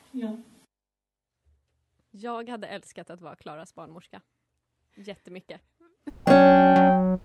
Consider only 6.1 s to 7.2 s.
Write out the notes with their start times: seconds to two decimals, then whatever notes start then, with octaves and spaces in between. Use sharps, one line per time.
6.27 F#3 C#4 D4 G5
6.76 F#3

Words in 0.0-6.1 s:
Ja. Jag hade älskat att vara Klaras barnmorska. Jättemycket.